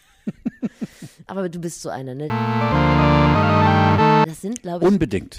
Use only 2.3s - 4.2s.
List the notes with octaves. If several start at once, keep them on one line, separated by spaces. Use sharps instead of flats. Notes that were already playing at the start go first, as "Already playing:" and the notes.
Already playing: A#2 A3
D5
D2 D3 F3 A#3 C5
D#5
D5
G2 D#3 A3 D#5
F5
D#5
A5
G5
D#3 A3 A4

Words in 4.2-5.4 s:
Das sind, glaube ich, Unbedingt.